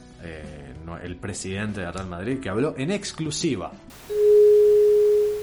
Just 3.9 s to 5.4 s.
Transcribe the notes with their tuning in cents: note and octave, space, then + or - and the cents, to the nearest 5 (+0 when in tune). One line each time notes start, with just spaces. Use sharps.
G#4 +10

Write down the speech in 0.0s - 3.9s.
eh, el presidente de Real Madrid, que habló en exclusiva